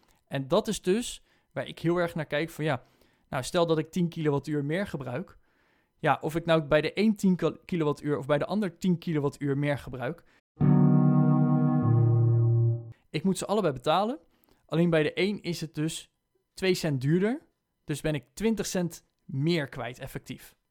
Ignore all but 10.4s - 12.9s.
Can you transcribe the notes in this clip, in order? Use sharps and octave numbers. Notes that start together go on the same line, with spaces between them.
D3 D#3 F#3 B3
A#2